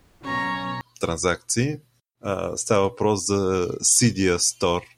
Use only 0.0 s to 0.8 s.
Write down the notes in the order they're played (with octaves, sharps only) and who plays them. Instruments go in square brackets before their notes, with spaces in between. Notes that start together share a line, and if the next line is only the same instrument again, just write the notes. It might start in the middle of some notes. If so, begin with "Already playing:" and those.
[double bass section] B2 F#3 [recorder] C#4 [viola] C#5 A#5